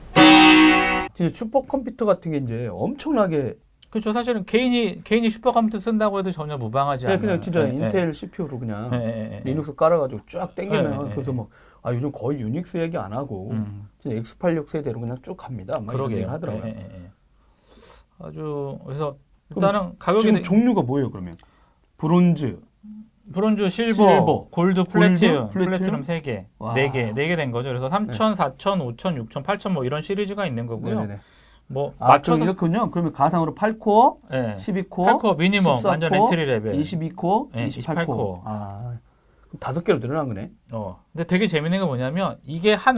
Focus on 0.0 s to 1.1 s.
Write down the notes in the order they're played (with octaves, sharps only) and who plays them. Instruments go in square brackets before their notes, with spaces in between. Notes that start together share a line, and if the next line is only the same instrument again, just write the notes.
[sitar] F#3 B3 [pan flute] D#4 [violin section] F#4 G5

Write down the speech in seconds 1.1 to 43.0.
진짜 슈퍼 컴퓨터 같은 게 이제 엄청나게 그렇죠. 사실은 개인이 개인이 슈퍼컴퓨터 쓴다고 해도 전혀 무방하지 네, 않아요. 그냥 진짜 예, 인텔 CPU로 그냥 예, 예, 예. 리눅스 깔아가지고 쫙 땡기면 네, 네, 그래서 네. 막아 요즘 거의 유닉스 얘기 안 하고 음. 진짜 X86 세대로 그냥 쭉 갑니다. 막 이런 얘기 그러게요. 하더라고요. 예, 예, 예. 아주 그래서 일단은 가격이 지금 되- 종류가 뭐예요 그러면? 브론즈, 브론즈, 실버, 실버, 골드, 골드, 플래티넘, 플래티넘? 플래티넘 3개, 와. 4개, 4개 된 거죠. 그래서 3,000, 4,000, 5,000, 6,000, 8,000뭐 이런 시리즈가 있는 거고요. 네네네. 뭐 아, 맞춰서 그럼 이렇군요. 그러면 가상으로 8코어, 예. 12코어, 8코어 미니멈 14코어, 완전 엔트리 레벨. 22코어, 네, 28코어. 28코어. 아, 다섯 개로 늘어난 거네. 어. 근데 되게 재밌는 게 뭐냐면 이게 한